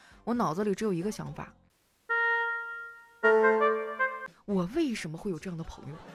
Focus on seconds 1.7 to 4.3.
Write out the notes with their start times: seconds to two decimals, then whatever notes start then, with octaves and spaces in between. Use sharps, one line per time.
2.10 A#4
3.24 A3 A#4
3.43 C5
3.61 D5
3.99 C5